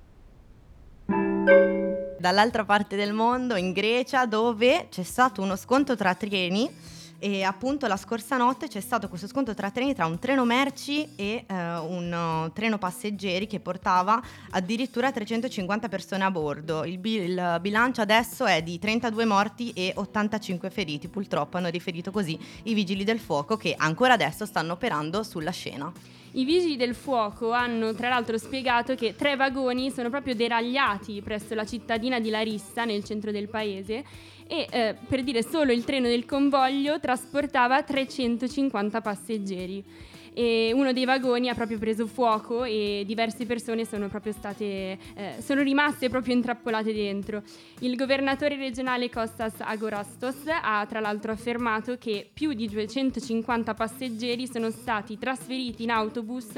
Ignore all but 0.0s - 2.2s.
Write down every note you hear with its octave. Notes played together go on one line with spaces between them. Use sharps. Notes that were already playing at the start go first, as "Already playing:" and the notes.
G3 E4 A5
G4 G#4 C#5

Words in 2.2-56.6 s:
dall'altra parte del mondo, in Grecia, dove c'è stato uno scontro tra treni e appunto la scorsa notte c'è stato questo scontro tra treni tra un treno merci e uh, un uh, treno passeggeri che portava addirittura 350 persone a bordo. Il, bil- il, bilancio adesso è di 32 morti e 85 feriti, purtroppo hanno riferito così i vigili del fuoco che ancora adesso stanno operando sulla scena. I vigili del fuoco hanno tra l'altro spiegato che tre vagoni sono proprio deragliati presso la cittadina di Larissa, nel centro del paese, e eh, per dire solo il treno del convoglio trasportava 350 passeggeri e uno dei vagoni ha proprio preso fuoco e diverse persone sono proprio state eh, sono rimaste proprio intrappolate dentro. Il governatore regionale Kostas Agorastos ha tra l'altro affermato che più di 250 passeggeri sono stati trasferiti in autobus